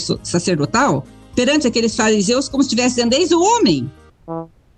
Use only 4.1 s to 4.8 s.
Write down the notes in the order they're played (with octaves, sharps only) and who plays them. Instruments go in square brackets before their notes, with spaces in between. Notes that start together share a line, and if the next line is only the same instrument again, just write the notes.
[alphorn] E3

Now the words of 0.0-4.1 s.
sacerdotal perante aqueles fariseus como se estivesse dizendo, eis o homem,